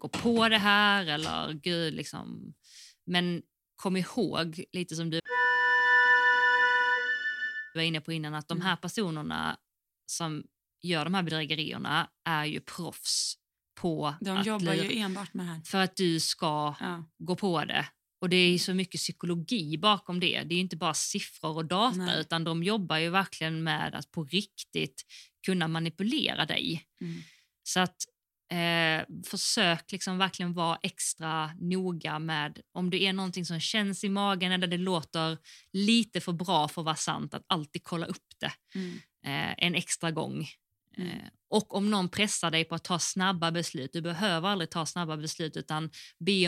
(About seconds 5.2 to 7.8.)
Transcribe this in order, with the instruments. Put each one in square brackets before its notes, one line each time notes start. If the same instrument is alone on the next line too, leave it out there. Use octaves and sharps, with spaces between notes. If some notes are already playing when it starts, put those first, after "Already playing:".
[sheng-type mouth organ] B4 [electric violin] F#6 A6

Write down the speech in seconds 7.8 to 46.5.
var inne på innan, att de Mm. här personerna som gör de här bedrägerierna är ju proffs på de att jobbar lura- ju enbart med det här. för att du ska Ja. gå på det. Och det är så mycket psykologi bakom det. Det är inte bara siffror och data Nej. utan de jobbar ju verkligen med att på riktigt kunna manipulera dig. Mm. Så att eh, försök liksom verkligen vara extra noga med om det är någonting som känns i magen eller det låter lite för bra för att vara sant, att alltid kolla upp det Mm. eh, en extra gång. Mm. Eh, och om någon pressar dig på att ta snabba beslut, du behöver aldrig ta snabba beslut utan be